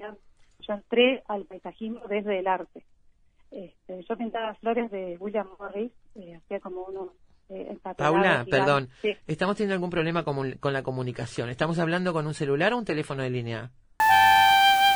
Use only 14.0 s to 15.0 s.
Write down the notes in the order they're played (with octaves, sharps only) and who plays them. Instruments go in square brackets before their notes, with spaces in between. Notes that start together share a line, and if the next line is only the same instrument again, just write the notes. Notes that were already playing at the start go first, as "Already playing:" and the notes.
Already playing: [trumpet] A5
[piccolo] G5